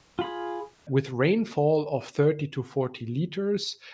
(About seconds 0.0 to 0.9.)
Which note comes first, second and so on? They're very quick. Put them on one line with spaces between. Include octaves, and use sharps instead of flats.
F4 B5 G#4